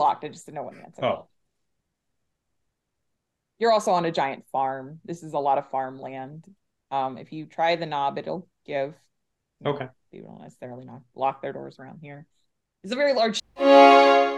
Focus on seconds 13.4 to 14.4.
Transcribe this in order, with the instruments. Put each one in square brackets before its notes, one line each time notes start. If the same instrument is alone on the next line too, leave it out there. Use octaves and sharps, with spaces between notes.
[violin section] C#4 F4 G#4 C#5 F5